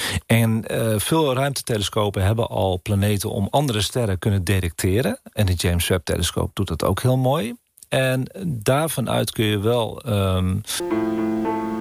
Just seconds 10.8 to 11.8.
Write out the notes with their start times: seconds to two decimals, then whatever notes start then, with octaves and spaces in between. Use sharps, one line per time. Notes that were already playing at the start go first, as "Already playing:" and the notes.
Already playing: F3
10.90 A2
11.18 A2
11.45 A3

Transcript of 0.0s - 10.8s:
En eh, veel ruimtetelescopen hebben al planeten om andere sterren kunnen detecteren. En de James Webb-telescoop doet dat ook heel mooi. En daarvan uit kun je wel ehm,